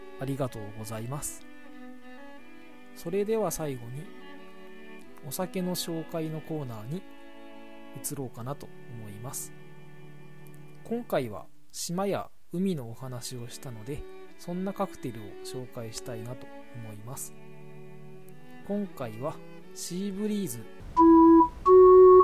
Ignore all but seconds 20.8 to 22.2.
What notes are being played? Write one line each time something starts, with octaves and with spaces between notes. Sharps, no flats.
E4
F#4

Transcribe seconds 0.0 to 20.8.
ありがとうございます。それでは最後に、お酒の紹介のコーナーに移ろうかなと思います。今回は島や海のお話をしたので、そんなカクテルを紹介したいなと思います。今回はシーブリーズ